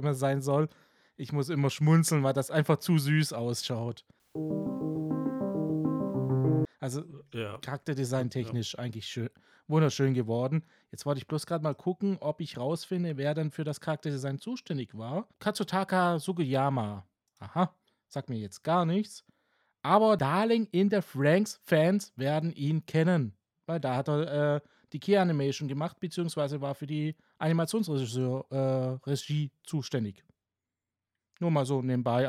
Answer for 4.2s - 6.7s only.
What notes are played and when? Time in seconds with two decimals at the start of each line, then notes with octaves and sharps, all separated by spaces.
4.35 D#3
4.50 G3
4.66 C4
4.81 D#3
4.95 D#3
5.11 C4
5.26 C4
5.41 G3
5.55 D#3
5.69 D#3
5.85 C4
6.00 G3
6.14 C3
6.30 C3
6.44 D#3